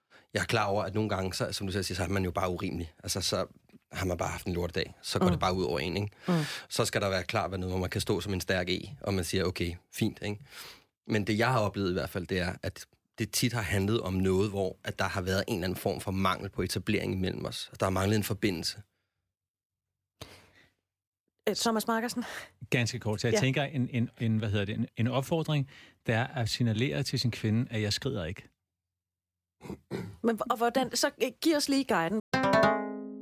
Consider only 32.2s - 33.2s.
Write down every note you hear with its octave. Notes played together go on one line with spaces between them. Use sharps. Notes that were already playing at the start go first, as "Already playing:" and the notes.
C4
G3
A3
G#3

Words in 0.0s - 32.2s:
Jeg er klar over, at nogle gange, så, som du selv siger, så er man jo bare urimelig. Altså, så har man bare haft en lortedag. Så går mm. det bare ud over en, ikke? Mm. Så skal der være klar hvad noget, hvor man kan stå som en stærk E, og man siger, okay, fint, ikke? Men det, jeg har oplevet i hvert fald, det er, at det tit har handlet om noget, hvor at der har været en eller anden form for mangel på etablering imellem os. Der har manglet en forbindelse. Øh, Thomas Markersen? Ganske kort. Så jeg ja. tænker, en, en, en, hvad hedder det, en, en opfordring, der er at signalere til sin kvinde, at jeg skrider ikke. Men, og hvordan, så øh, giv os lige guiden.